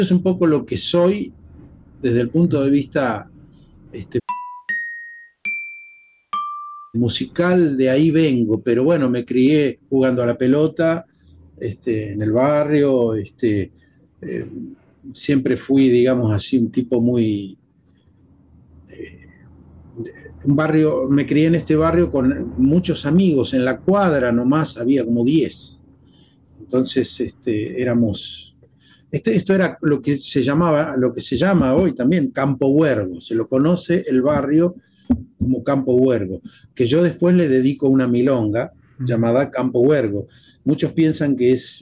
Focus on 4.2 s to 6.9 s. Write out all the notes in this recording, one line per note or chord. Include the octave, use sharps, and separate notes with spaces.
B5
A#6
D7
D6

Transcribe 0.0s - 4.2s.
es un poco lo que soy desde el punto de vista este,